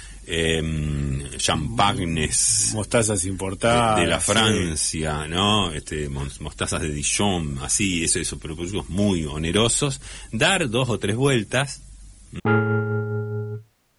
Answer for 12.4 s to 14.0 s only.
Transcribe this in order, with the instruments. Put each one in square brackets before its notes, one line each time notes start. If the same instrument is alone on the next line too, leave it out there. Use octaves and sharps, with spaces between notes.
[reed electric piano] A2 G#4 F6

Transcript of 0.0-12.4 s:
Eh, champagnes mostazas importadas de, la Francia no este mostazas de Dijon así eso eso pero productos muy onerosos dar dos o tres vueltas